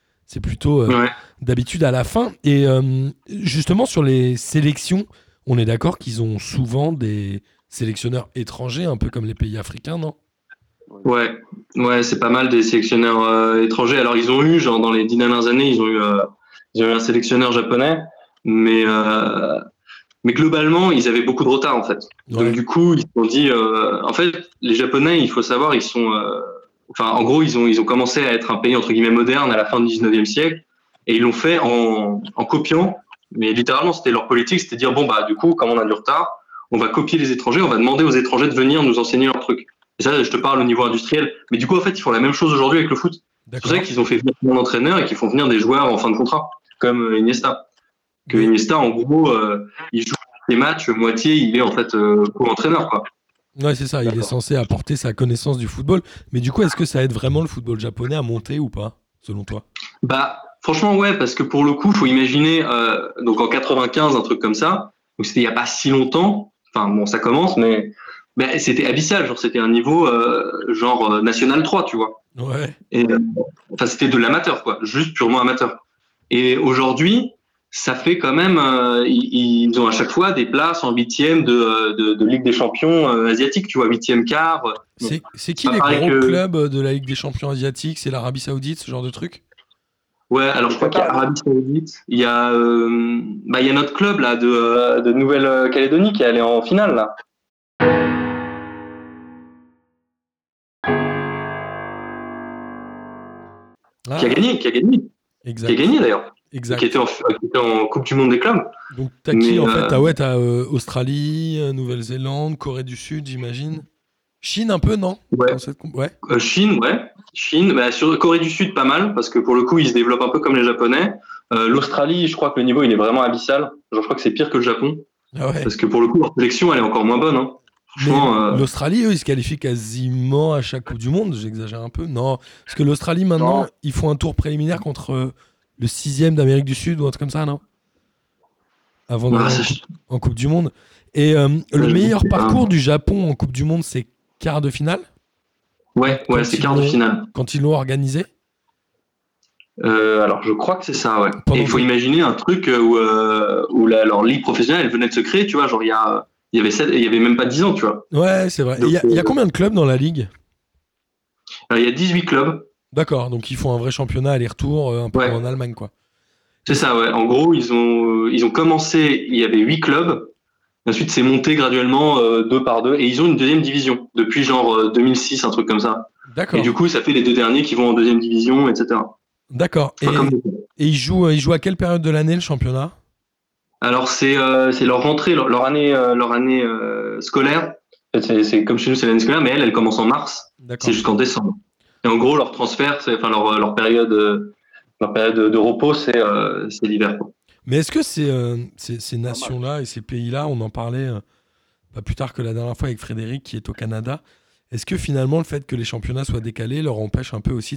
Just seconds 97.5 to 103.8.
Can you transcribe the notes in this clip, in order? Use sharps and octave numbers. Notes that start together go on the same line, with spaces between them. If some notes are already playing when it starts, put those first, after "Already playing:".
E2 G#2 D#3 B3
G1 G#4 G5 G#6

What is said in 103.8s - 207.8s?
Ah, qui a gagné, qui a gagné, qui a Exact. gagné d'ailleurs, exact. qui était, en, qui était en Coupe du Monde des clubs. Donc, t'as qui en euh, fait T'as ouais, t'as, euh, Australie, euh, Nouvelle-Zélande, Corée du Sud, j'imagine. Chine un peu, non? Ouais. Cette. Euh, Chine, ouais, Chine, bah, sur Corée du Sud pas mal parce que pour le coup ils se développent un peu comme les Japonais. Euh, L'Australie, je crois que le niveau il est vraiment abyssal. Genre, je crois que c'est pire que le Japon Ah ouais. parce que pour le coup leur sélection elle est encore moins bonne. Hein. Euh, l'Australie, eux, ils se qualifient quasiment à chaque Coupe du Monde. J'exagère un peu. Non, parce que l'Australie, maintenant, Non. ils font un tour préliminaire contre le sixième d'Amérique du Sud ou un truc comme ça, non? Avant d'aller en, en Coupe du Monde. Et euh, le meilleur parcours du Japon en Coupe du Monde, c'est quart de finale, ouais, ouais, c'est quart de finale. quand ils l'ont organisé? Euh, alors, je crois que c'est ça, ouais. Il faut imaginer un truc euh, où, euh, où la, leur ligue professionnelle, elle venait de se créer, tu vois. Genre, il y, a, il y avait sept- il y avait même pas 10 ans, tu vois. Ouais, c'est vrai. Il y, a- il y a combien de clubs dans la ligue? il y a 18 clubs. D'accord, donc ils font un vrai championnat aller-retour, euh, un peu Ouais. en Allemagne, quoi. C'est ça, ouais. En gros, ils ont, ils ont commencé, il y avait 8 clubs. Ensuite, c'est monté graduellement euh, deux par deux. Et ils ont une deuxième division depuis genre euh, 2006, un truc comme ça. D'accord. Et du coup, ça fait les deux derniers qui vont en deuxième division, etc. D'accord. Et, Enfin, comme- et ils, jouent, euh, ils jouent à quelle période de l'année le championnat? Alors, c'est euh, c'est leur rentrée, leur, leur année, euh, leur année euh, scolaire. C'est comme chez nous, c'est l'année scolaire, mais elle, elle commence en mars. D'accord. C'est jusqu'en décembre. Et en gros, leur transfert, enfin leur, leur période, euh, leur période de, de repos, c'est euh, l'hiver. Mais est-ce que ces, euh, ces, ces nations-là et ces pays-là, on en parlait euh, pas plus tard que la dernière fois avec Frédéric qui est au Canada, est-ce que finalement le fait que les championnats soient décalés leur empêche un peu aussi